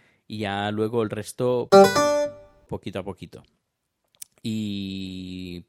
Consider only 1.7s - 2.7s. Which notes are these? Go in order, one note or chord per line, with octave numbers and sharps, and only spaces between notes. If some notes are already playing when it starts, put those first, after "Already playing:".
G3
B4
D4